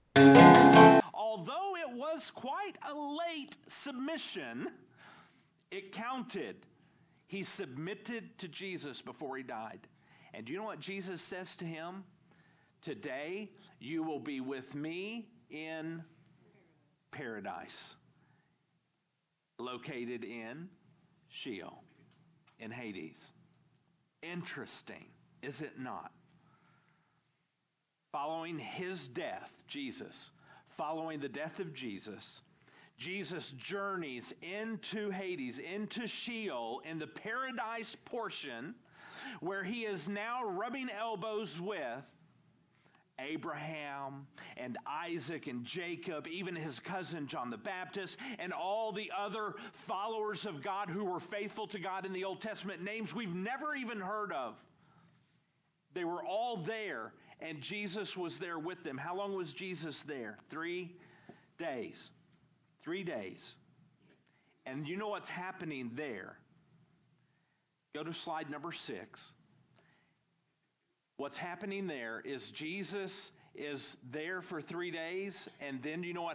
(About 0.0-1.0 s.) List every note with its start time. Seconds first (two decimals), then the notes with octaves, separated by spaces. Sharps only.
0.16 C#3
0.35 F3 G#3 B3
0.54 C#3
0.73 F3 A3 C4